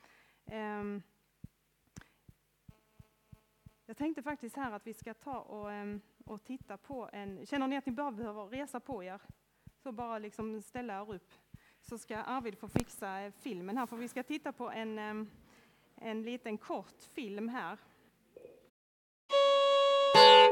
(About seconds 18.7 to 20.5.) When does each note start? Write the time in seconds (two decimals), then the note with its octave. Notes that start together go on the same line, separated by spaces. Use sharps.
19.31 C#5
20.14 G#3 B4 A5